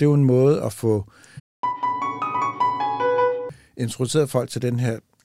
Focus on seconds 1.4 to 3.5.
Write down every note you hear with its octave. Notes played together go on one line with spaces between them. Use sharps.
B5
B5
C#6
D#6
B5
C#6
B5
G#5
B4
B4